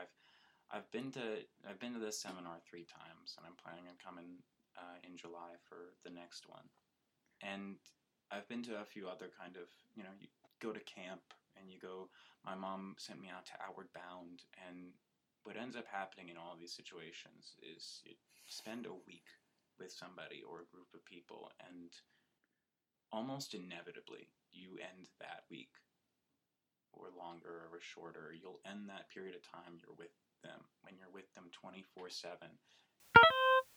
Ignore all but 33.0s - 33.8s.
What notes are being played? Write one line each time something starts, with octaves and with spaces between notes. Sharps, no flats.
A#4
E5
C5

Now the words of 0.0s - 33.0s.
I've I've been to I've been to this seminar three times and I'm planning on coming uh, in July for the next one and I've been to a few other kind of you know you go to camp and you go my mom sent me out to Outward Bound and what ends up happening in all these situations is you spend a week with somebody or a group of people, and almost inevitably, you end that week, or longer or shorter. You'll end that period of time you're with them when you're with them 24 7,